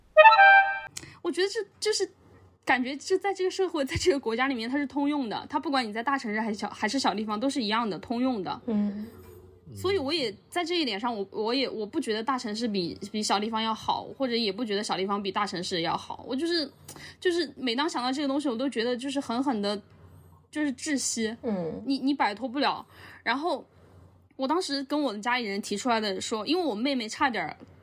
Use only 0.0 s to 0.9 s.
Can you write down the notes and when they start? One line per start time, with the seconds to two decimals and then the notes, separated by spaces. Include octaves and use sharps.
0.16 D#5
0.23 A5
0.30 E6
0.37 G5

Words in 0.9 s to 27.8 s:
我觉得这就是感觉就在这个社会，在这个国家里面，它是通用的。它不管你在大城市还是小还是小地方，都是一样的通用的。嗯。所以我也在这一点上，我我也我不觉得大城市比比小地方要好，或者也不觉得小地方比大城市要好。我就是，就是每当想到这个东西，我都觉得就是狠狠的，就是窒息。嗯，你你摆脱不了。然后我当时跟我的家里人提出来的说，因为我妹妹差点